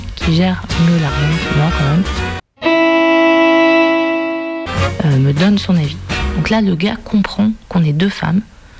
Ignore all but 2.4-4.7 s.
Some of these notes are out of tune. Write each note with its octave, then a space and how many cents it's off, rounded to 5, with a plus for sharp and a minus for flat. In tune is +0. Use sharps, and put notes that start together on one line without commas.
C#4 +0 E4 +0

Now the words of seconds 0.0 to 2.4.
qui gère mieux l'argent que moi quand même,